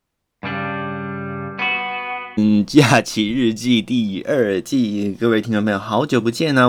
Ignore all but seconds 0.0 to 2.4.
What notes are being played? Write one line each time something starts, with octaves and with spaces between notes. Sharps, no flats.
G2 C#3 G3 D4
B3 F#4